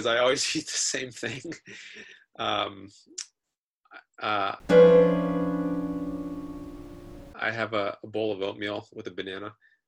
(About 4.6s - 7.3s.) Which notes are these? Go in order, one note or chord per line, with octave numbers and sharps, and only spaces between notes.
F3 C#4 D4 E4 B4 C5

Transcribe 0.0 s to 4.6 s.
I always eat the same thing. um, uh,